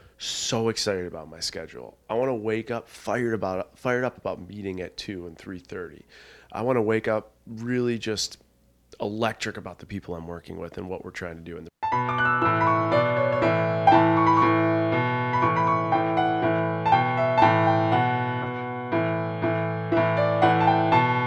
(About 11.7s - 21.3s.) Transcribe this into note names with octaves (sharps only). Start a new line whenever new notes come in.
A5
B2 B5
D6
F#6
E6
A2 E3 E6
B5
C#6
B2 D5
C#5
C#5
A2 E3 E5
G5
A2 E3 A5
C#6
B5
C#6
A2 E3
B2
B5
A2 E3 C#6
B5
C#6
A2 E3 G5
F#5
A2 E3
A5
B2 G5
E5
A5
A2 E3 G5
G5
B2 F#5
B2
A2 E3
A2 E3
A2 E3 E5
D5
A2 E3 F#5
A5
G5
B2 A5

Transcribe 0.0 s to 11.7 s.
so excited about my schedule. I want to wake up fired about fired up about meeting at 2 and 3:30. I want to wake up really just electric about the people I'm working with and what we're trying to do and the